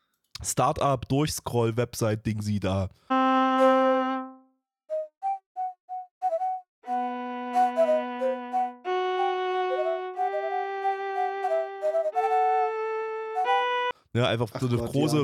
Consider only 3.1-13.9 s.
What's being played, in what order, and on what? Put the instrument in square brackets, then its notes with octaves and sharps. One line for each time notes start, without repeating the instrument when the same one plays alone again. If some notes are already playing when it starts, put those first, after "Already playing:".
Already playing: [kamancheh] C4
[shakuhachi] C5
D#5
G5
F#5
F#5
F#5
E5
F#5
[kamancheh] B3 [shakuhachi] F#5
[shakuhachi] F#5
E5
D#5
C5
F#5
[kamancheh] F#4
[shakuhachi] G5
F#5
C5
D#5
E5
[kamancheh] G4 [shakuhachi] F#5
[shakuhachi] D#5
E5
F#5
G5
F#5
F#5
E5
D#5
E5
D#5
[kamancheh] A4 [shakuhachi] F#5
[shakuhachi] G5
F#5
F#5
[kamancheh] B4 [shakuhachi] G5